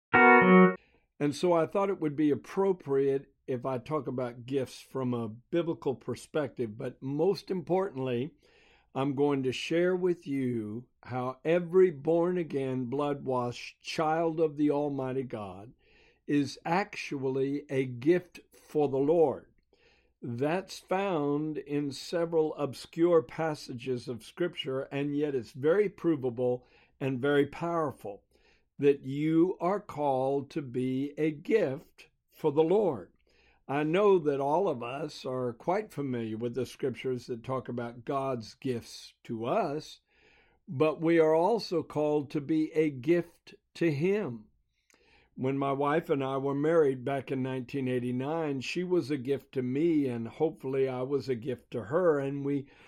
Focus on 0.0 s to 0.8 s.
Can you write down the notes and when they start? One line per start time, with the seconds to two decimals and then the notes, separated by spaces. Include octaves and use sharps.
0.14 B3 F#4 A#4
0.41 F#3